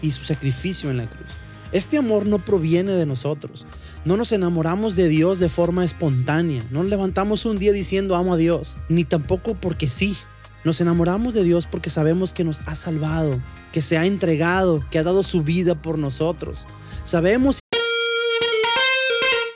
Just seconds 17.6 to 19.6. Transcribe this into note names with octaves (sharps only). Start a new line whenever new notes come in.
A#4
A#4
A4
A#4
C5
A#4
C5
A#4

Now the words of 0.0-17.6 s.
y su sacrificio en la cruz. Este amor no proviene de nosotros. No nos enamoramos de Dios de forma espontánea. No levantamos un día diciendo amo a Dios, ni tampoco porque sí. Nos enamoramos de Dios porque sabemos que nos ha salvado, que se ha entregado, que ha dado su vida por nosotros. Sabemos